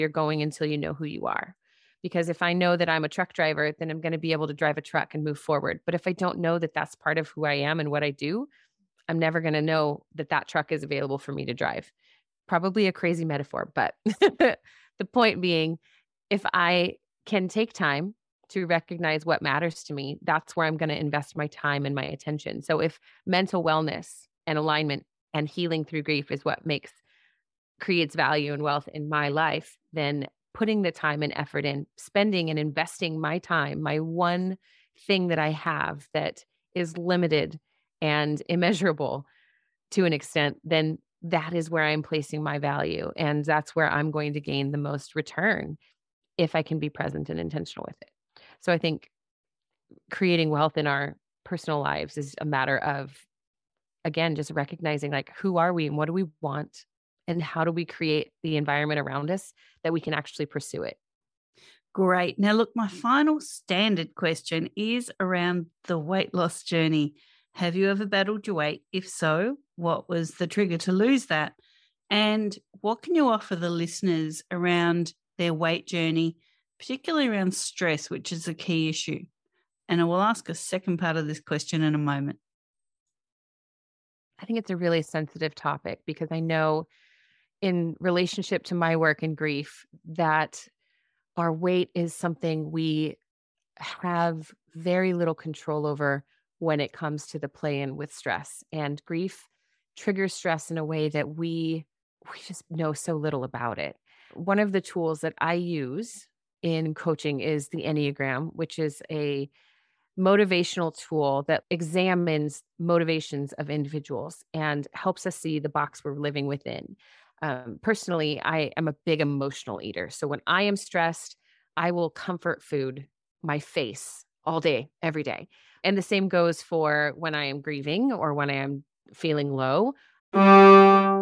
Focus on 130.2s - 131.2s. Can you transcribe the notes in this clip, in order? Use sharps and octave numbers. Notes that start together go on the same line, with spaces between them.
G3 G4